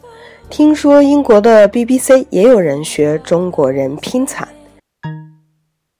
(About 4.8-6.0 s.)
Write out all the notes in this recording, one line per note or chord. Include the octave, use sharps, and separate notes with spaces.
D#3 A#5 G#6